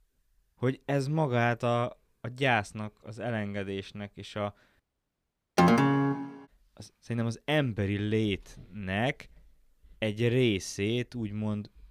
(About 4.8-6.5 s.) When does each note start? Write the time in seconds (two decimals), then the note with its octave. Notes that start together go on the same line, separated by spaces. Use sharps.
5.58 F2
5.68 A#2
5.78 C#3